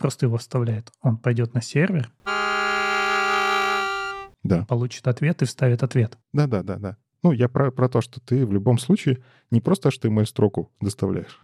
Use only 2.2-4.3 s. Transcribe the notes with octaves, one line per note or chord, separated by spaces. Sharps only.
G#3 G4 F6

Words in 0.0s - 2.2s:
просто его вставляет. Он пойдет на сервер,